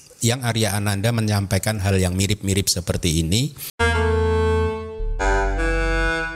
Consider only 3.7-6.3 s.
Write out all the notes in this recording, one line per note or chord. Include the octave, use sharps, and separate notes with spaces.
E2 A#3
A3
D1
F#1 G2
E3